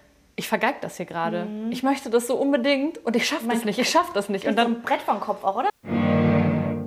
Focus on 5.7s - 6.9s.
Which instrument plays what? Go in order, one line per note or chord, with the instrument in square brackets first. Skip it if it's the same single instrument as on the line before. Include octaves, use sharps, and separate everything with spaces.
[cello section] G2 A#2 D3 D#3 F3